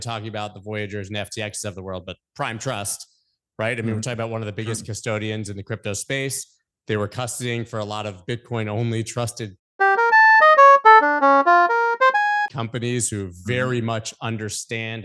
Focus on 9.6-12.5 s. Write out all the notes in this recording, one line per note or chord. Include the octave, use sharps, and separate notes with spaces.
G4
A#4
A5
D#5
C#5
A4
D4
C#4
F4
A#4
C5
G#5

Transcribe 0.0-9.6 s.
talking about the Voyagers and FTXs of the world, but Prime Trust right? I mean, mm-hmm. we're talking about one of the biggest mm-hmm. custodians in the crypto space. They were custodying for a lot of Bitcoin only trusted